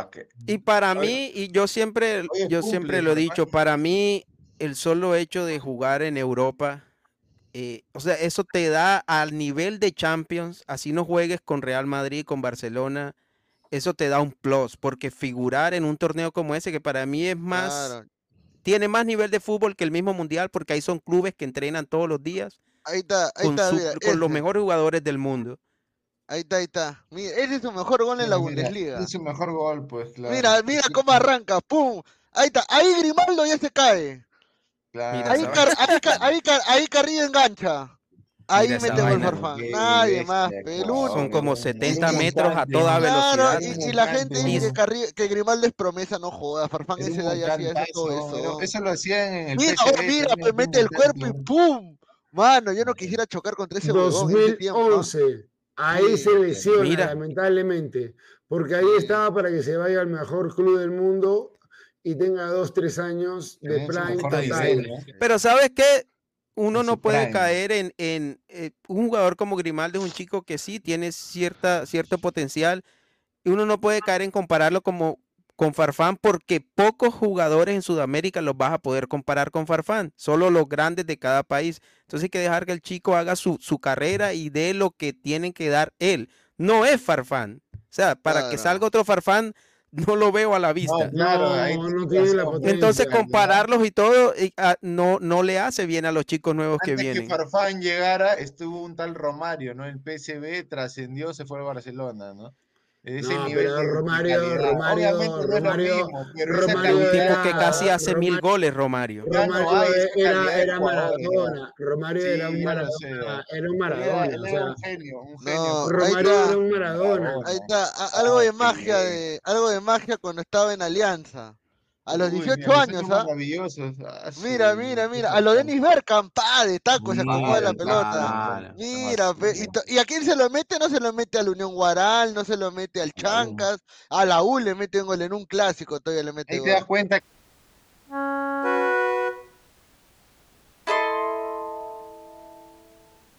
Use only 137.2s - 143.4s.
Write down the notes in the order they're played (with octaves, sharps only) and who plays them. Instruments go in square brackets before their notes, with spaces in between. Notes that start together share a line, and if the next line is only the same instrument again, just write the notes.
[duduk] C#4
[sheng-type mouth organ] F#4 B4
[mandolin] E4 A4 D#5 C6